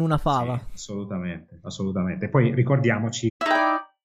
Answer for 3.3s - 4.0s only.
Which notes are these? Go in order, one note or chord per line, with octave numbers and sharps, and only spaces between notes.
D#4 E4 D5 G5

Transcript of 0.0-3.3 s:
una fava. Sì, assolutamente, assolutamente. Poi ricordiamoci